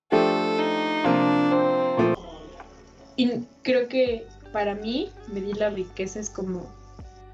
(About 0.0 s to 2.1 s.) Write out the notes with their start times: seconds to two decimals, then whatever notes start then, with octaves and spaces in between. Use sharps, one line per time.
0.12 F3 A3 D4 G4 A4
0.58 D#4
1.04 C3 F3 A#3 D4 F4
1.51 C4
1.97 A#2 F3 A3